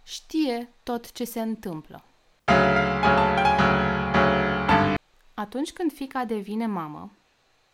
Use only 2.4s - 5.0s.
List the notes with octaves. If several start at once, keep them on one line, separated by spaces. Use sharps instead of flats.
D2 C#3 F#3 F5
F5
D2 C#3 F#3 G#5
A5
G5
G#5
D2 C#3 F#3
D2 C#3 F#3
G#1 G2 D3 A5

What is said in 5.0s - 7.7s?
Atunci când fica devine mamă,